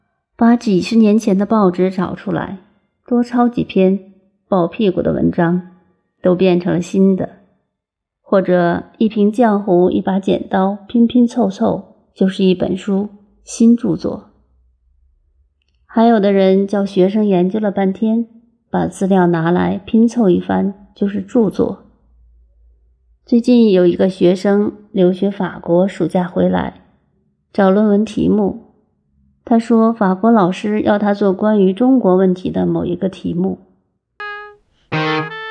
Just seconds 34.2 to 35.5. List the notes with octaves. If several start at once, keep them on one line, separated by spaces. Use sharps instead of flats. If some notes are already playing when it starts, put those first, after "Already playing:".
Already playing: G#4
D#3 C5
A4
G#4
A4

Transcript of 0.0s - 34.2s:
把几十年前的报纸找出来，多抄几篇抱屁股的文章，都变成了新的；或者一瓶浆糊、一把剪刀，拼拼凑凑就是一本书新著作。还有的人叫学生研究了半天。把资料拿来拼凑一番，就是著作。最近有一个学生留学法国，暑假回来找论文题目。他说法国老师要他做关于中国问题的某一个题目。